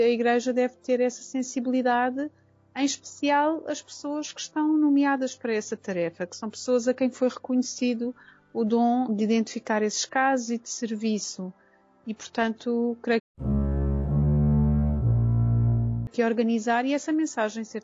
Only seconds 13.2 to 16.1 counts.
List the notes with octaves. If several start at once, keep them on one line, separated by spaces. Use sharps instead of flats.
C#2
D2
A#1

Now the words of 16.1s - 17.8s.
que organizar e essa mensagem ser